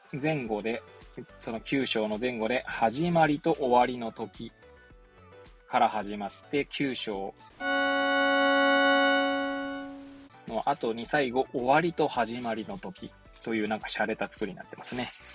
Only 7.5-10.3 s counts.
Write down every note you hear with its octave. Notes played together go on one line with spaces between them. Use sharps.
C#4 F#5